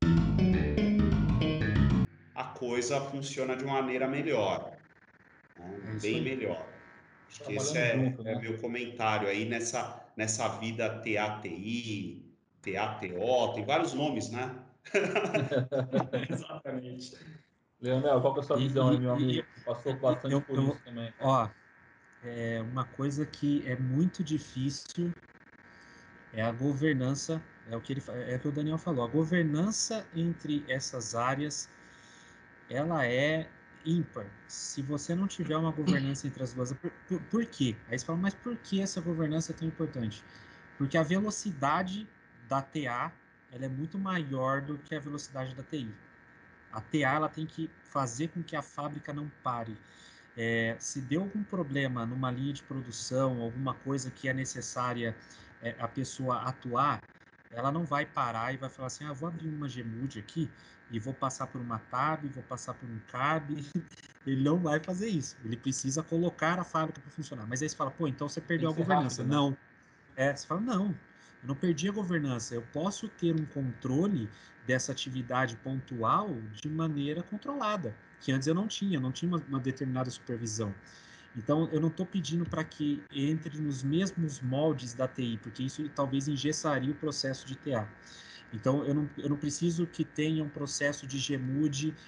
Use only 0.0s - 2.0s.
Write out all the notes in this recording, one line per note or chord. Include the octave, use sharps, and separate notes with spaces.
E2
G#1
F#3
D2
G#3
D#2
G#1
A#1
D#3
G#2
C#2
B1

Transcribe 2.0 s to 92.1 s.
a coisa funciona de uma maneira melhor, né? É bem melhor. Acho que esse é, junto, né? é meu comentário aí nessa, nessa vida TATI, TATO, tem vários nomes, né? Exatamente. Leonel, qual que é a sua visão aí, meu amigo? Passou bastante eu, por isso também. Ó, é uma coisa que é muito difícil é a governança, é o que ele é o que o Daniel falou, a governança entre essas áreas, ela é ímpar. Se você não tiver uma governança entre as duas, por, por, por quê? Aí você fala, mas por que essa governança é tão importante? Porque a velocidade da TA ela é muito maior do que a velocidade da TI. A TA ela tem que fazer com que a fábrica não pare. É, se deu algum problema numa linha de produção, alguma coisa que é necessária é, a pessoa atuar, ela não vai parar e vai falar assim, ah, vou abrir uma Gmood aqui e vou passar por uma tab, vou passar por um cab. Ele não vai fazer isso. Ele precisa colocar a fábrica para funcionar. Mas aí você fala, pô, então você perdeu a governança. Rápido, né? Não. É, você fala, não. Eu não perdi a governança. Eu posso ter um controle dessa atividade pontual de maneira controlada, que antes eu não tinha, não tinha uma, uma determinada supervisão. Então, eu não estou pedindo para que entre nos mesmos moldes da TI, porque isso talvez engessaria o processo de TA. Então, eu não, eu não preciso que tenha um processo de GMUD